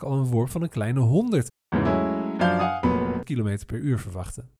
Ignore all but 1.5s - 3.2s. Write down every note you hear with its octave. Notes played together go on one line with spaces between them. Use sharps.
E2 G#2 C#3 E3
F#3 G#3 A3 C#4 E4
F#2 F3 D4 F5 G6
F5 F#5 G#5 D#6
F1 A#2 F#3 B3 B4 B5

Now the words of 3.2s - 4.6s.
km per uur verwachten.